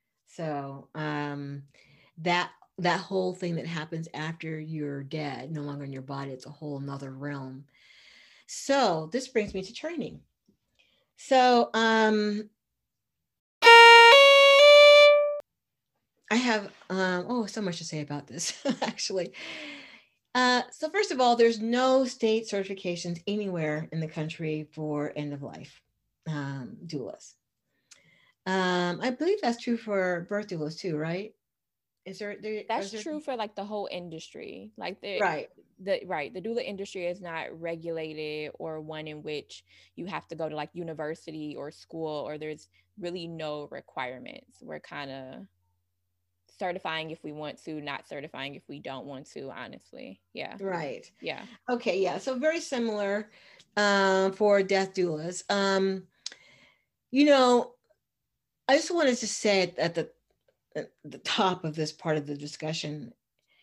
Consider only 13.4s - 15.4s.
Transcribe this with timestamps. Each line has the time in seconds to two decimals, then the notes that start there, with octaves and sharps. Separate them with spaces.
13.63 A#4
14.11 C#5
14.59 D5